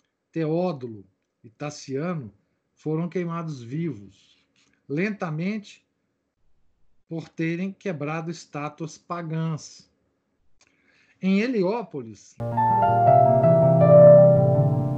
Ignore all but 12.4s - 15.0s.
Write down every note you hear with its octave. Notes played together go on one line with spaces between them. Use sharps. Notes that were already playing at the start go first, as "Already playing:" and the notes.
Already playing: A#2
A#3
A5
G3
F5
A#2
C3 E5
A#3
E3 E5
C3
A2 D5
A#3
G3
A2
D3
A#3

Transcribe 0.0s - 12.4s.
Teódulo e Taciano foram queimados vivos, lentamente por terem quebrado estátuas pagãs. Em Heliópolis,